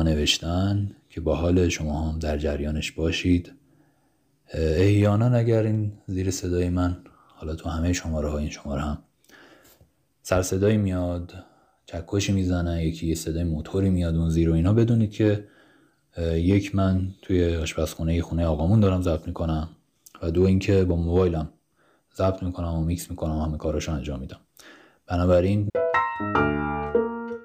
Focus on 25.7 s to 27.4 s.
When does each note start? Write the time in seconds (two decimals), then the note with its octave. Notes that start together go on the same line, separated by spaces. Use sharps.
25.75 B4 E5
25.94 A#5 C6 E6 A#6
26.20 G#2
26.35 D2 D6 F6
26.95 A#3